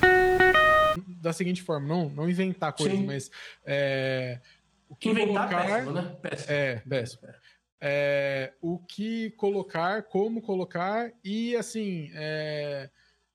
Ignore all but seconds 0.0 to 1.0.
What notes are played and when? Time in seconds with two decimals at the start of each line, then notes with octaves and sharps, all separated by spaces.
0.03 F#4
0.40 F#4
0.54 D#5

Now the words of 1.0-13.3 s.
da seguinte forma, não, não inventar coisas, Sim. mas é, o que inventar colocar, péssimo, né? Péssimo. É, péssimo. É, o que colocar, como colocar e assim é,